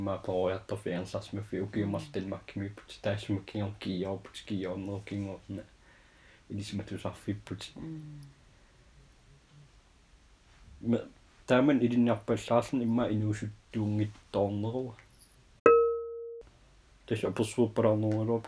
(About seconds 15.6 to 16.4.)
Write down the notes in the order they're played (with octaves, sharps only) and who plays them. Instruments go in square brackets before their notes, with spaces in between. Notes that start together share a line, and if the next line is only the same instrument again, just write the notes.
[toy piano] A#4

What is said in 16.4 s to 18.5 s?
тас аперсууппалаарнеруалуап